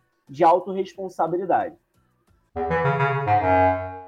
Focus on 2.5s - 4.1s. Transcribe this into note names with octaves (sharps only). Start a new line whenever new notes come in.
E2
E3
C#3
C#3
C#3
G#2
F#2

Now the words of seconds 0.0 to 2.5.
de autorresponsabilidade.